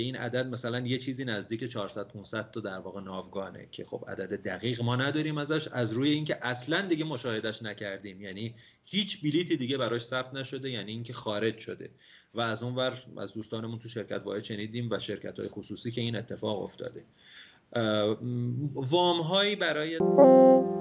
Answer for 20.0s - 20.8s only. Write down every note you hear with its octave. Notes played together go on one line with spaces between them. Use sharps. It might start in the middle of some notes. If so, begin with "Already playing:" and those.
Already playing: F3 G3
C#4
C4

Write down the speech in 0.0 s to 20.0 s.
این عدد مثلا یه چیزی نزدیک 400 500 تا در واقع ناوگانه که خب عدد دقیق ما نداریم ازش از روی اینکه اصلا دیگه مشاهدش نکردیم. یعنی هیچ بلیتی دیگه براش ثبت نشده یعنی اینکه خارج شده. و از اونور از دوستانمون تو شرکت واحد شنیدیم و شرکت های خصوصی که این اتفاق افتاده. وام هایی برای